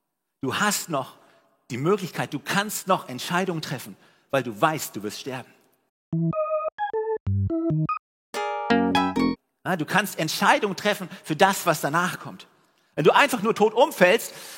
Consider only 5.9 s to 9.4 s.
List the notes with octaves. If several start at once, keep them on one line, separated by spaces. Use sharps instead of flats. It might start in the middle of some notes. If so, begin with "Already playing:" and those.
E3
D#5
G#5
A4
G2
E4
D#3
D#6
G#4 A#4 D5
F#2 A#3
E5 G5 G#5 B5
F1 A#4 C#6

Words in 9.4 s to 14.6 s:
Du kannst Entscheidungen treffen für das, was danach kommt. Wenn du einfach nur tot umfällst,